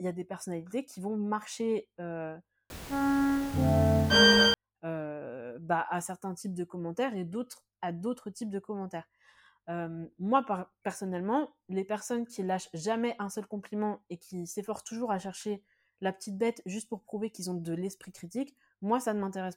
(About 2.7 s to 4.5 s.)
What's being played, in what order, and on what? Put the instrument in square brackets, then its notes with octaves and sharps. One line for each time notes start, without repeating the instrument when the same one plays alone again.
[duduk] C#4
[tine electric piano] F2 D3 C4 [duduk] A3
[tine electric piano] G#3 D5 [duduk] A#4 [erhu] G6